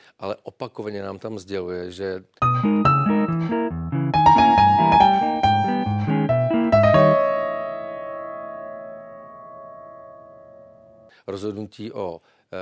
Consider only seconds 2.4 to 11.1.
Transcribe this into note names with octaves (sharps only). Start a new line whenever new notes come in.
B2 D#6
G#3 D#4 A#4
C#3 E6
G#3 D#4 A#4
E3
A#3 E4 A#4
E2
C#3 E3
D#3 G#5
A#5
A#3 C#4 E4 G#5
G2 G#5
E3 G3 A#3 E4
G#5
G3 G5
A#3 D#4
G#2 G5
G3 B3
G#2
D#3 G#3 C#4 G#4
B2 E5
A#3 E4
G#2 E5
D#5
D#3 G3 C#5